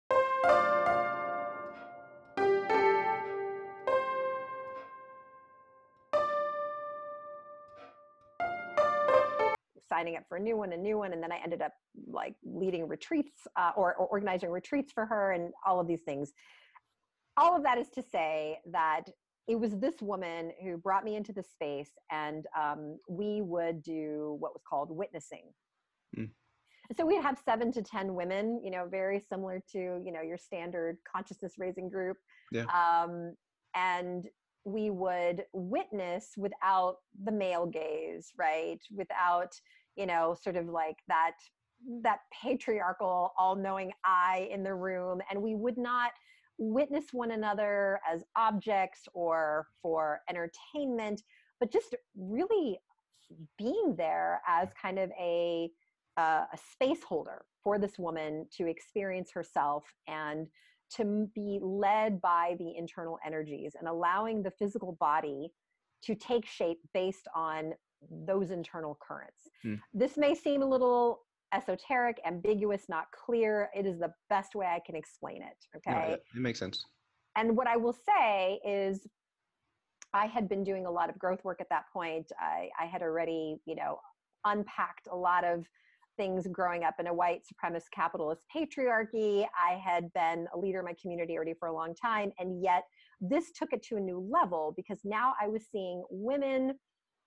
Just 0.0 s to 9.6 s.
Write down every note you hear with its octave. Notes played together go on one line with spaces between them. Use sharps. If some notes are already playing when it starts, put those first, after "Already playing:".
C5
F5
D5
F5
G4
A4
G4
C5
D5
F5
D5
C5
D5
A4